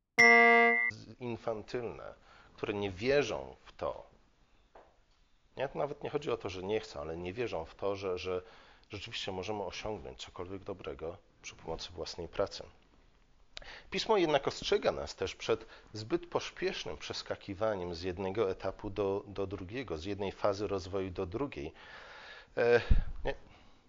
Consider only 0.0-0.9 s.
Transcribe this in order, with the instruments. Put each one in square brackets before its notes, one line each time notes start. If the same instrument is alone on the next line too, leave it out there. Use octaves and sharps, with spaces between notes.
[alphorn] A#3 [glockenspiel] B6 C7